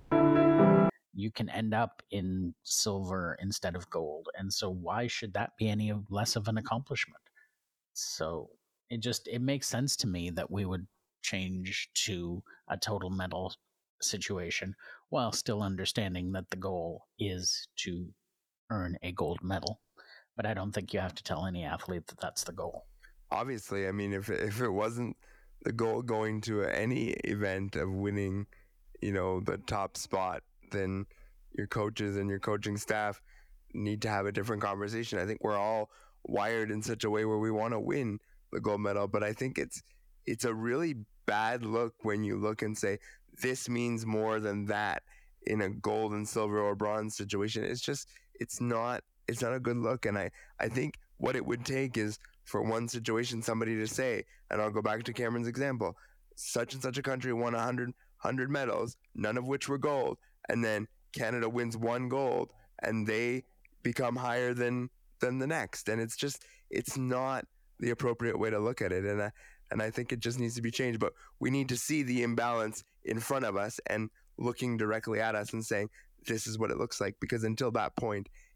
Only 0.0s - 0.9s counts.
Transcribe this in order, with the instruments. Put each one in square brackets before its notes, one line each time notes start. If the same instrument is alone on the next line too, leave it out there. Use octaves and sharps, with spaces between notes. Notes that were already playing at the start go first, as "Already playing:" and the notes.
[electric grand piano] D3 [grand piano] E4
[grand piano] E4
[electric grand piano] C3 E3 [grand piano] G3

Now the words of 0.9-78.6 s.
you can end up in silver instead of gold. And so why should that be any less of an accomplishment? So it just it makes sense to me that we would change to a total medal situation while still understanding that the goal is to earn a gold medal. But I don't think you have to tell any athlete that that's the goal. Obviously, I mean, if if it wasn't the goal going to any event of winning, you know, the top spot, then your coaches and your coaching staff need to have a different conversation. I think we're all wired in such a way where we want to win the gold medal, but I think it's it's a really bad look when you look and say this means more than that in a gold and silver or bronze situation. It's just it's not it's not a good look. And I, I think what it would take is for one situation somebody to say, and I'll go back to Cameron's example, such and such a country won 100, 100 medals, none of which were gold, and then Canada wins one gold, and they become higher than than the next, and it's just it's not the appropriate way to look at it, and I, and I think it just needs to be changed. But we need to see the imbalance in front of us and looking directly at us and saying this is what it looks like, because until that point,